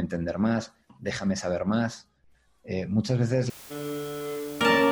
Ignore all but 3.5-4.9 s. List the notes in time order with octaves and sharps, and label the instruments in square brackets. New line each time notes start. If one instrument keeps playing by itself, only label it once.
[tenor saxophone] D3
[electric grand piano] A#3 C#4 [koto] A#4 A5 [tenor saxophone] D5